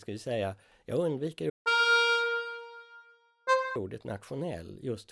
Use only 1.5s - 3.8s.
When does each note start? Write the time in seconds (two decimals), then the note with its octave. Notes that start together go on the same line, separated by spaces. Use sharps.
1.67 A#4
3.48 C5